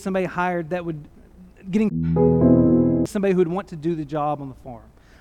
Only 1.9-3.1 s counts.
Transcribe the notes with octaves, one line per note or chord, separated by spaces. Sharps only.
E2
B2 G#4 B4
B2 C4 E4
B2